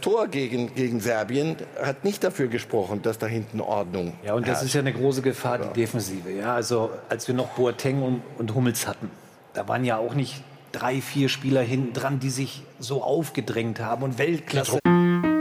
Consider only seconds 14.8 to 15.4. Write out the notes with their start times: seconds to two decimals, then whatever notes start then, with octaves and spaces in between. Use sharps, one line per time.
14.85 F3
15.23 D#4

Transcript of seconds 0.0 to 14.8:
Tor gegen, gegen Serbien hat nicht dafür gesprochen, dass da hinten Ordnung Ja, und das herrscht. ist ja eine große Gefahr, die Defensive. Ja, also als wir noch Boateng und, und Hummels hatten, da waren ja auch nicht drei, vier Spieler hinten dran, die sich so aufgedrängt haben und Weltklasse